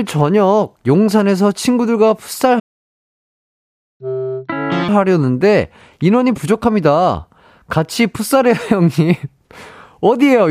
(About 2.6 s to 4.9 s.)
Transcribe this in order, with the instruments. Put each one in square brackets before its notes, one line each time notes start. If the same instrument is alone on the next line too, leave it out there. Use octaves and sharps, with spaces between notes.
[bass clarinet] C3
[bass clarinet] D3 [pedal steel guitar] C#4 E4
[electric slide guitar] F3